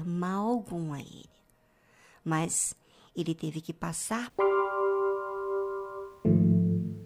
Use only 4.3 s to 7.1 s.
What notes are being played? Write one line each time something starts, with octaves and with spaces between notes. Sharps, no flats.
G4 D5 B5 C6 D6 F6
G#2 D#3 F3 A3